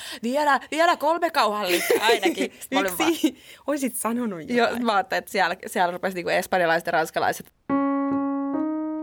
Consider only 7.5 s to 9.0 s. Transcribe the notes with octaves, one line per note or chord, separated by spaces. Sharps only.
C#4
C#4
D#4